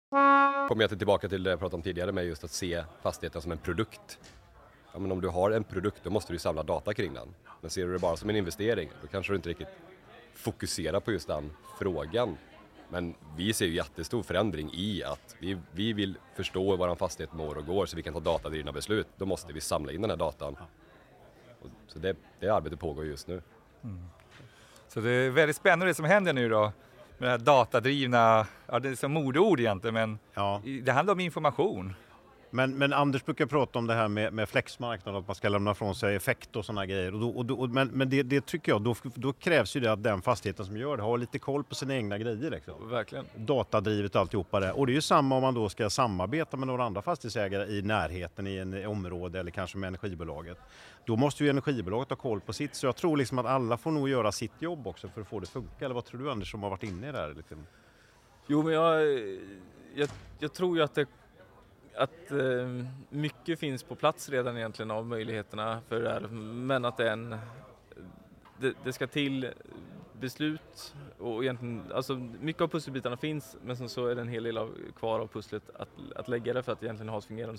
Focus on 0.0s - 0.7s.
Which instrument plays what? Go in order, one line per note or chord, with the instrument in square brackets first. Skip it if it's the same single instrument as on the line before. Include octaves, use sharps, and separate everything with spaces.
[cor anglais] C#4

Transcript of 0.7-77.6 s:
kommer jag tillbaka till det jag pratade om tidigare med just att se fastigheten som en produkt. Ja, men om du har en produkt då måste du samla data kring den. Men ser du det bara som en investering då kanske du inte riktigt fokusera på just den frågan. Men vi ser ju jättestor förändring i att vi, vi vill förstå hur vår fastighet mår och går så vi kan ta datadrivna beslut. Då måste vi samla in den här datan. Så det, det arbetet pågår just nu. Mm. Så det är väldigt spännande det som händer nu då med det här datadrivna, ja det är som modeord egentligen men ja. det handlar om information. Men, men Anders brukar prata om det här med, med flexmarknad, att man ska lämna från sig effekt och sådana grejer. Och då, och då, men men det, det, tycker jag, då, då, krävs ju det att den fastigheten som gör det har lite koll på sina egna grejer. Liksom. Verkligen. Datadrivet och alltihopa det. Och det är ju samma om man då ska samarbeta med några andra fastighetsägare i närheten i en område eller kanske med energibolaget. Då måste ju energibolaget ha koll på sitt. Så jag tror liksom att alla får nog göra sitt jobb också för att få det att funka. Eller vad tror du Anders som har varit inne i det här? Liksom? Jo men jag, jag, jag tror ju att det att eh, mycket finns på plats redan egentligen av möjligheterna för det här, men att det är en det, det, ska till beslut och egentligen, alltså mycket av pusselbitarna finns men sen så är det en hel del av, kvar av pusslet att, att lägga det för att egentligen ha ett fungerande